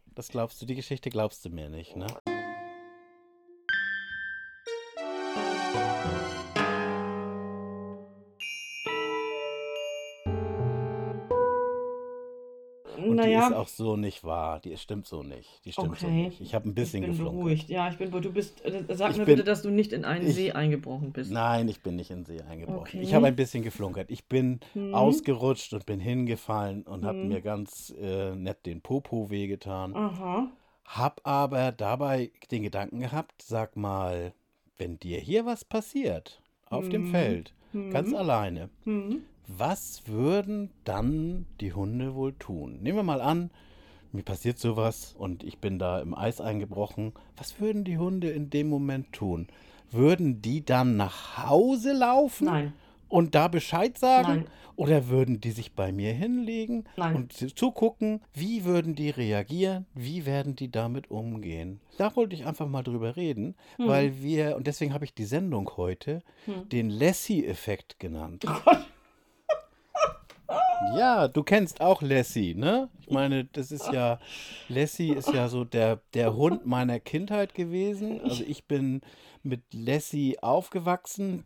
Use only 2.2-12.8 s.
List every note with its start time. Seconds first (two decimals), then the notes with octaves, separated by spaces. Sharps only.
2.27 F4
3.69 G6 A6
4.66 A#4 A#6
4.97 D4 F#4 E5 G5
5.36 F#3 G#3 C#5
5.74 A2 B4 E5 F#5
6.04 F2 D#3 F3 C6 F#6
6.56 G2 G#3
8.40 D7 D#7 F7
8.86 D#3 A4 B5
9.32 D5
9.76 F7
10.26 F#2 G#3 A3 G4
10.59 B2
11.31 B4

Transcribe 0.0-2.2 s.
Das glaubst du, die Geschichte glaubst du mir nicht, ne?